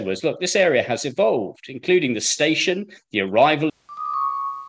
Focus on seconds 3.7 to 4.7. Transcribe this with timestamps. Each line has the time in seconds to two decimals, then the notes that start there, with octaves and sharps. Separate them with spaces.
3.89 D6
3.97 D#6
4.05 D6
4.14 C#6